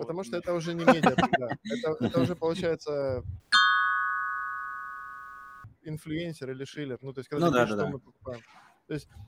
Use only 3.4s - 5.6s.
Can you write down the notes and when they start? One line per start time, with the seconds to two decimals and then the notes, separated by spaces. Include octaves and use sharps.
3.52 C#6 D#6 F#6 G#6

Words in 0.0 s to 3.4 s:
Потому вот, что это уже не медиа тогда. Это, это уже получается